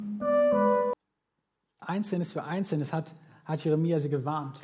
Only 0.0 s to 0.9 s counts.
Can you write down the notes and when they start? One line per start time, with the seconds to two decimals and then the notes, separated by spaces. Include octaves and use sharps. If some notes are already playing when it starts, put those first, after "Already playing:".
Already playing: G#3
0.21 B3 D5
0.52 G#3 B4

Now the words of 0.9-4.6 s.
Einzelnes für Einzelnes, hat, hat Jeremia sie gewarnt.